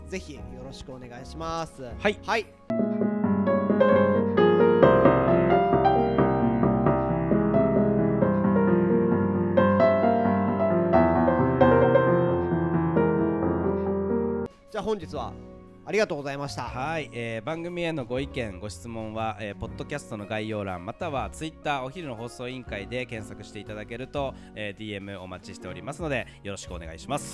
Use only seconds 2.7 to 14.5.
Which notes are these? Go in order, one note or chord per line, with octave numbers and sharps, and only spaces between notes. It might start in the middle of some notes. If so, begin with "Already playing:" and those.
Already playing: A#2 E5
G#3
G#3
G2
G2 C#5
G#3
C5
C#5
G2 C5
A#3
F3 G#4
A#3 A#4
C2 C5
C2 C5
F3 E5
G3 F5
C2
G5
A#3
C2
A#2
C2
C2
E3
G#3
C3 E5
G#3
E3
G2 C5
G2
A#4
F3
A#3
G2
F3
G2 C5
G2 E5
A#3 F5
G2
G2
E5
F3
E2 E5
E2
C5
C3
E2 C5
A#4
E2 C5
C5
F3
F2
E3
E3
G#3 A#4
E3
F2
G3
G3
A#3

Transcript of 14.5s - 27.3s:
じゃあ本日はありがとうございました。はい、えー番組へのご意見ご質問は、えーポッドキャストの概要欄またはツイッターお昼の放送委員会で検索していただけると、えー DM お待ちしておりますのでよろしくお願いします。